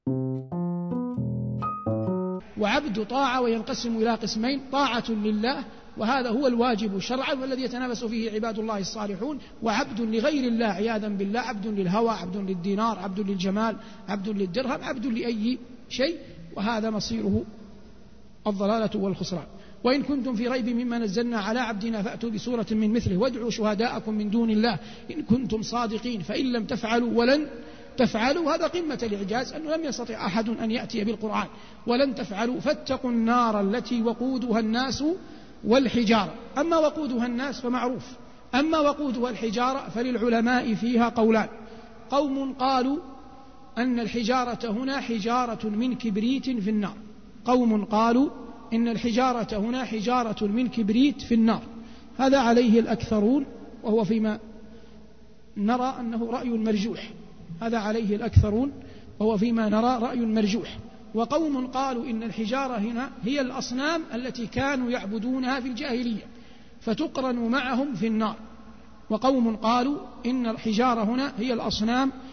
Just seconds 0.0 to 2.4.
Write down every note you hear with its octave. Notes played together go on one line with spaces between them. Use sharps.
C3
F3
B3
E1
D#6
A2
F#3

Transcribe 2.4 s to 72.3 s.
وعبد طاعة وينقسم إلى قسمين طاعة لله وهذا هو الواجب شرعا والذي يتنافس فيه عباد الله الصالحون. وعبد لغير الله عياذا بالله عبد للهوى عبد للدينار عبد للجمال عبد للدرهم عبد لأي شيء وهذا مصيره الضلالة والخسران. وإن كنتم في ريب مما نزلنا على عبدنا فأتوا بسورة من مثله وادعوا شهداءكم من دون الله إن كنتم صادقين فإن لم تفعلوا ولن تفعلوا. هذا قمة الإعجاز أنه لم يستطع أحد أن يأتي بالقرآن. ولن تفعلوا فاتقوا النار التي وقودها الناس والحجارة. أما وقودها الناس فمعروف. أما وقودها الحجارة فللعلماء فيها قولان. قوم قالوا أن الحجارة هنا حجارة من كبريت في النار. قوم قالوا إن الحجارة هنا حجارة من كبريت في النار. هذا عليه الأكثرون وهو فيما نرى أنه رأي مرجوح. هذا عليه الأكثرون وهو فيما نرى رأي مرجوح. وقوم قالوا إن الحجارة هنا هي الأصنام التي كانوا يعبدونها في الجاهلية فتقرن معهم في النار. وقوم قالوا إن الحجارة هنا هي الأصنام